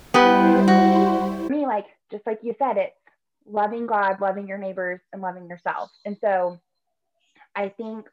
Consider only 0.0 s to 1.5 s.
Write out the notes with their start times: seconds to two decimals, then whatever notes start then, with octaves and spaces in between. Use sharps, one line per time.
0.14 G3 B3 E4 G4 B4 C5
0.68 F#4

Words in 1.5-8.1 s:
me, like, just like you said, it's loving God, loving your neighbors, and loving yourself. And so I think